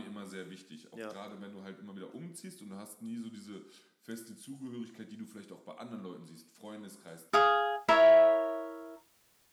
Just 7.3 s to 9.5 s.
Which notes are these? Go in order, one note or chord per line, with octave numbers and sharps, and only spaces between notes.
G#4 F5 D#6
E4 A#4 C#5 E5